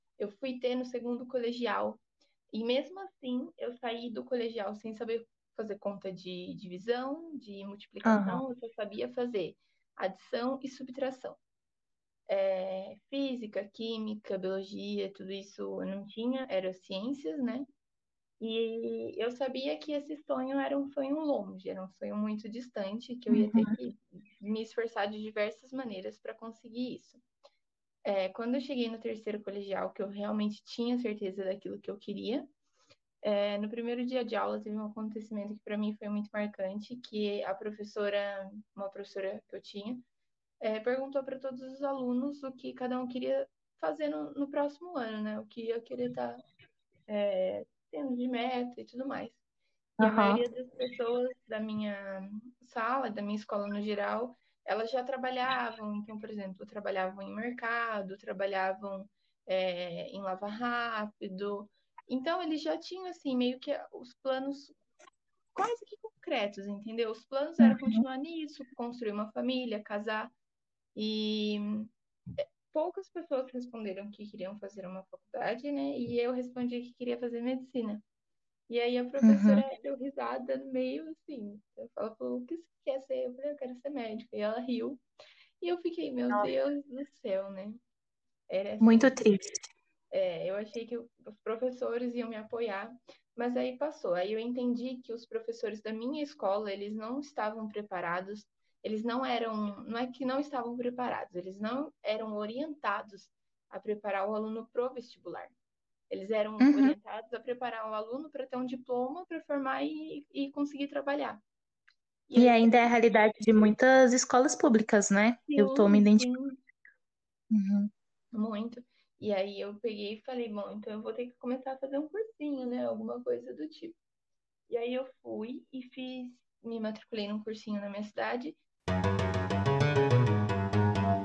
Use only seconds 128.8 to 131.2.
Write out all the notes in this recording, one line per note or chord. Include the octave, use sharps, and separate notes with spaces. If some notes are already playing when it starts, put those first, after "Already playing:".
F#2
G2
F#2
F#2
G2
C#3
D3
C#3
B2
G#2
G2
G#2
G2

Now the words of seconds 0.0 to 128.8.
eu fui ter no segundo colegial. E mesmo assim, eu saí do colegial sem saber fazer conta de divisão, de multiplicação, uhum. eu só sabia fazer adição e subtração física, química, biologia, tudo isso eu não tinha, era ciências, né? E eu sabia que esse sonho era um sonho longe, era um sonho muito distante, que eu ia ter uhum. que me esforçar de diversas maneiras para conseguir isso. É, quando eu cheguei no terceiro colegial, que eu realmente tinha certeza daquilo que eu queria, É, no primeiro dia de aula teve um acontecimento que para mim foi muito marcante, que a professora, uma professora que eu tinha, é, perguntou para todos os alunos o que cada um queria fazer no, no próximo ano, né? O que ia querer estar tá, é, tendo de meta e tudo mais. E a maioria das pessoas da minha sala, da minha escola no geral, elas já trabalhavam. Então, por exemplo, trabalhavam em mercado, trabalhavam é, em lava rápido. Então, eles já tinham, assim, meio que os planos quase que concretos, entendeu? Os planos eram uhum. continuar nisso, construir uma família, casar. E é, poucas pessoas responderam que queriam fazer uma faculdade, né? E eu respondi que queria fazer medicina. E aí a professora uhum. deu risada no meio, assim. Ela falou, o que você quer ser? Eu falei, eu quero ser médica. E ela riu. E eu fiquei, meu Nossa. Deus do céu, né? Era assim, Muito triste. É, eu achei que os professores iam me apoiar, mas aí passou. Aí eu entendi que os professores da minha escola, eles não estavam preparados, eles não eram, não é que não estavam preparados, eles não eram orientados a preparar o aluno pro vestibular. Eles eram uhum. orientados a preparar o aluno para ter um diploma, para formar e, e conseguir trabalhar. E, e ainda é a realidade de muitas escolas públicas, né? Sim, eu estou me identificando. Uhum. Muito. E aí eu peguei e falei, bom, então eu vou ter que começar a fazer um cursinho, né? Alguma coisa do tipo. E aí eu fui e fiz, me matriculei num cursinho na minha cidade,